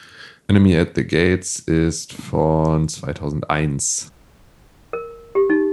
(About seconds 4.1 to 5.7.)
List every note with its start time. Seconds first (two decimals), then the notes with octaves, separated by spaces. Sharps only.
4.93 A#4
5.35 G4
5.50 D#4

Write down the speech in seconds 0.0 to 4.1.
Enemy at the Gates ist von 2001.